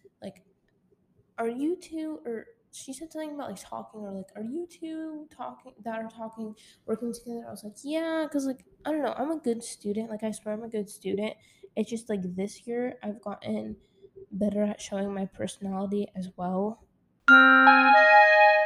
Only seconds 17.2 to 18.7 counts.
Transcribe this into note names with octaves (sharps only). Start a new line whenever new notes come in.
C4 F6
G#5
D#5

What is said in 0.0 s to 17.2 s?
like, "Are you two or?" She said something about like talking or like, "Are you two talking that are talking working together?" I was like, "Yeah," because like I don't know, I'm a good student. Like I swear I'm a good student. It's just like this year I've gotten better at showing my personality as well.